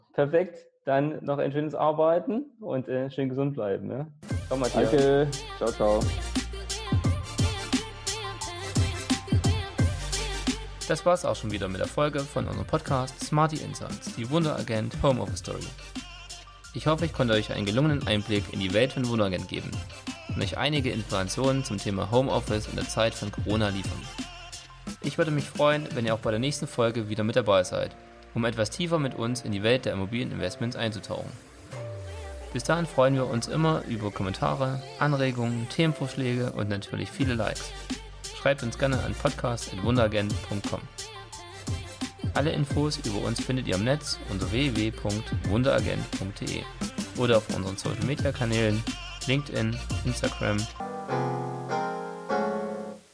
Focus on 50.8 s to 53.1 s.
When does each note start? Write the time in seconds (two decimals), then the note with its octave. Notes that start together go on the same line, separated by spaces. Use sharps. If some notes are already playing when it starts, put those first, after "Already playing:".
Already playing: G2 D#3 G3 B3
51.08 C3 F3 G#3 B3
51.69 F3 G#3 C4 F4 A#4
52.29 G#2 F3 A3 C#4 F#4